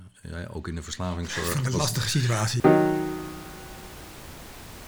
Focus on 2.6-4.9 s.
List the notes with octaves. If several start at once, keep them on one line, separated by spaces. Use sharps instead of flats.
D#3 F#3